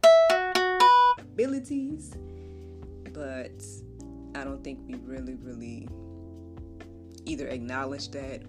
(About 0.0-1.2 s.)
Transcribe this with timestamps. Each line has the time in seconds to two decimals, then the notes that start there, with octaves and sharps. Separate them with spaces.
0.03 E5
0.30 F#4
0.55 F#4
0.80 B4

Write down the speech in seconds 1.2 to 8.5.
abilities, but I don't think we really, really either acknowledge that